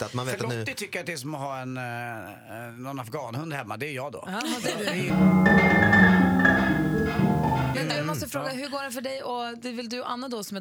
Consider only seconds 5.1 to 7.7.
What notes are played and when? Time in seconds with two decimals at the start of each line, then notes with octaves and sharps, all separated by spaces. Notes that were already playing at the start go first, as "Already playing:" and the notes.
Already playing: F#2 D#3 C7
5.20 F#2
5.46 A1 A6
5.58 C7
5.70 G#2 A6
5.82 G#6
5.93 F#2 A6
6.03 G#6
6.20 C4
6.39 A6
6.44 C2 G#6
6.69 D#3
6.94 A3
7.19 D#2
7.43 C3 A5